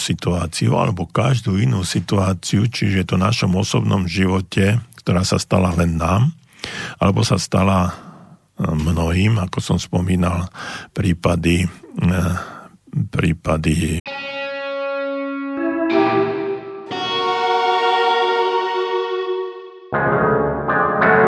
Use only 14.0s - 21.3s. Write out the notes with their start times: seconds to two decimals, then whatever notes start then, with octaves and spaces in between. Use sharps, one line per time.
14.08 C#4
15.57 E4
15.91 A#2 E3 G4
16.92 F#4 A#4
19.93 C#2 C#3 F3 G#3
20.12 D2 C#3
20.67 F2 G#3 D5 G5
21.01 C#3 F#3 G#3 A3 C#4 F#4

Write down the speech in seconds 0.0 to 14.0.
situáciu alebo každú inú situáciu, čiže to našom osobnom živote, ktorá sa stala len nám, alebo sa stala mnohým, ako som spomínal, prípady, e, prípady